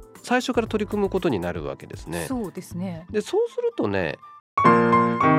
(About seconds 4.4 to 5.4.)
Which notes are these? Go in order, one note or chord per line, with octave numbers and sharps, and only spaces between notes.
C#6
A#2 F3 A#3 C6
C6
C3 D#3 C#6